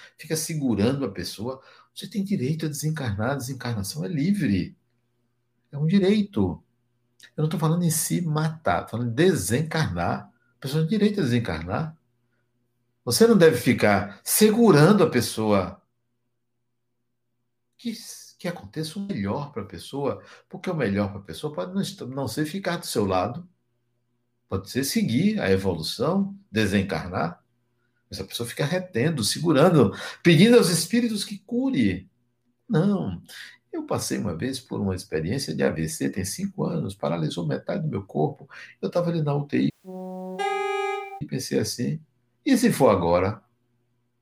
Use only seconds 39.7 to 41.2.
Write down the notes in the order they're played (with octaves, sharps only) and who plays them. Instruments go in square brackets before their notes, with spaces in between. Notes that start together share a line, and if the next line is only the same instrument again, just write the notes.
[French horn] F#3
[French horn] G4 [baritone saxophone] G#4 [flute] G5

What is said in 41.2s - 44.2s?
e pensei assim: e se for agora?